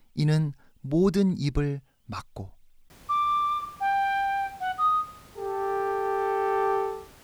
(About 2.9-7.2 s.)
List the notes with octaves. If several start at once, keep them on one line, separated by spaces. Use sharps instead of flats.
D6
G5
F#5
D#6
G4 A4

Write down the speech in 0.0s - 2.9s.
이는 모든 입을 막고